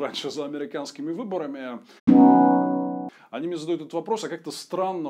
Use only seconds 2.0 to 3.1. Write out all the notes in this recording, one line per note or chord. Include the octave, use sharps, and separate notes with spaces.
F#3 B3 C#4 D#4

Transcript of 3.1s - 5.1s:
они мне задают этот вопрос, а как-то странно,